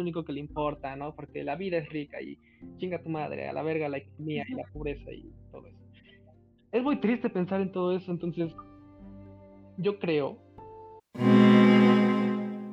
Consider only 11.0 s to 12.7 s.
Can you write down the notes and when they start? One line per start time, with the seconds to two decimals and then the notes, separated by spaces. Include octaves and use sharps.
11.18 B2 G#3 C4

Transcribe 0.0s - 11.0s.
único que le importa, ¿no? Porque la vida es rica y chinga tu madre, a la verga la economía y la pobreza y todo eso. Es muy triste pensar en todo eso, entonces yo creo,